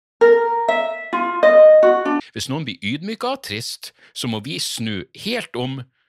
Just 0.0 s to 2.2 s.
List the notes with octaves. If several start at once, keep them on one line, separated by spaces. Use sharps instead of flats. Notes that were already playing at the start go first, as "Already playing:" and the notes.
A#4
E5
F4
D#5
F#4
D4